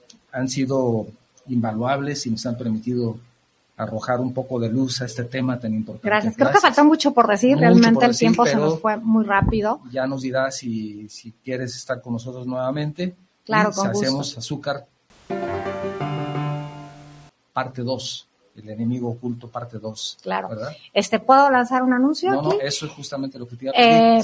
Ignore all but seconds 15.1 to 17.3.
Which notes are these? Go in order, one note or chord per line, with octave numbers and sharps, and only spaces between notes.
G3 F4
F4
G2
G4
G3 D5
G3
D3 F5
D3
D3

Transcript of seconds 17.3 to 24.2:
parte 2 el enemigo oculto parte 2. Claro. Este, ¿Puedo lanzar un anuncio? No, aquí? no, eso es justamente lo que te iba a pedir.